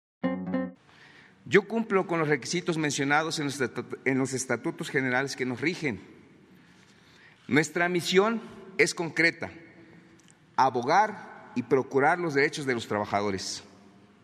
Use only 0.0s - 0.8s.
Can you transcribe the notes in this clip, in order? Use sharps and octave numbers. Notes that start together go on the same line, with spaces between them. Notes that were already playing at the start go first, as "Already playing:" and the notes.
F#2 C4
F#2
C4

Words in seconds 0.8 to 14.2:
Yo cumplo con los requisitos mencionados en los estatutos generales que nos rigen. Nuestra misión es concreta, abogar y procurar los derechos de los trabajadores,